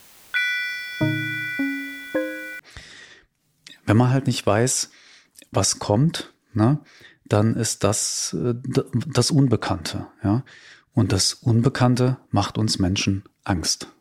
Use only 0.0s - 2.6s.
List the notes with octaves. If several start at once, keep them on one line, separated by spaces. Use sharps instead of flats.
F#6 B6 D7
A#2 D3 D#4
C#4
D#4 C5 G#6